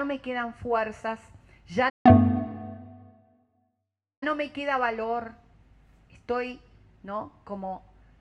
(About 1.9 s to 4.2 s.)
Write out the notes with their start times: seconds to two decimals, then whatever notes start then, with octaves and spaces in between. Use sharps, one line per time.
2.05 G2 A3 B3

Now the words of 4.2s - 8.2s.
no me queda valor, estoy ¿no? Como